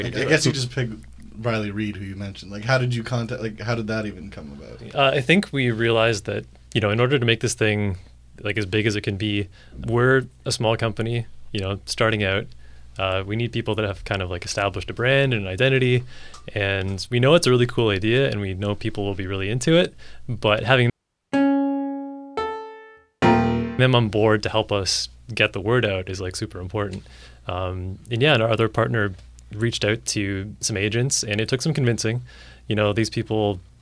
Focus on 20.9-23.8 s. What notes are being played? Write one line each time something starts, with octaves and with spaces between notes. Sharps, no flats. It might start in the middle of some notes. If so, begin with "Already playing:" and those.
C#4
A4
D#1 F3 A3 C4 A#5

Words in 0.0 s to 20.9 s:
to I do guess it. I guess you just picked Riley Reid, who you mentioned. Like, how did you contact? Like, how did that even come about? Uh, I think we realized that you know, in order to make this thing like as big as it can be, we're a small company, you know, starting out. Uh, we need people that have kind of like established a brand and an identity, and we know it's a really cool idea, and we know people will be really into it. But having